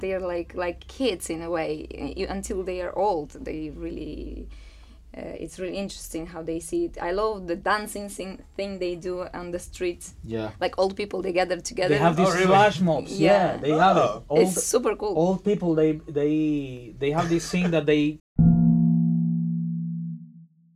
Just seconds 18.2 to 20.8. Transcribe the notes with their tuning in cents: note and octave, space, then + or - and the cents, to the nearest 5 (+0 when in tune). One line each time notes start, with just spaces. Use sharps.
E3 +30 A#3 +0